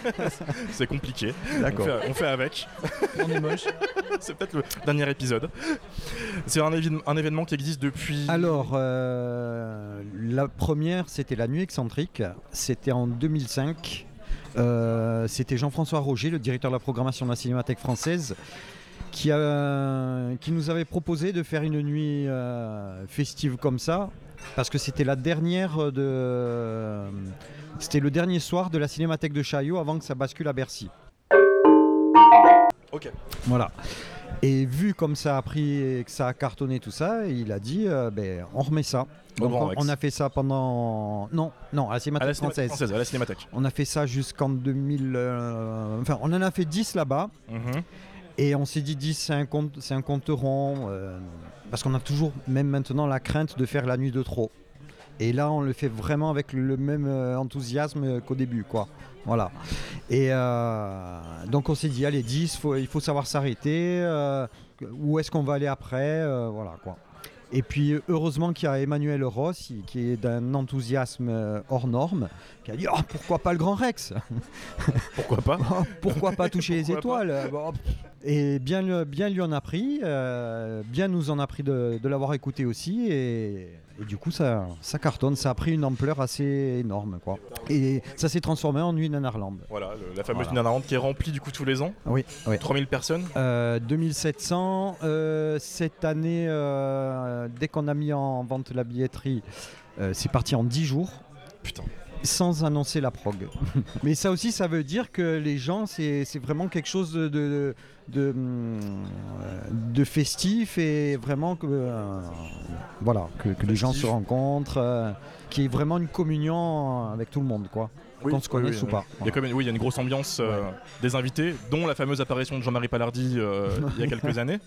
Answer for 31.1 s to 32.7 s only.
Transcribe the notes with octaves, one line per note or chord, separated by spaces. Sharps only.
G4 G#4 C#5 D#5
D#4 A4 C6
E4 A#5 D6
F5 F#5 G#5 C6
F4 C5 E5 F5